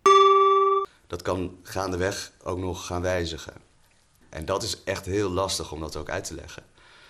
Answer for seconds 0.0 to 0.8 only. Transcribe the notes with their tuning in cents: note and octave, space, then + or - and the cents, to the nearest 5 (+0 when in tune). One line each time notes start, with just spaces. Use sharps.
G4 +5 D6 -20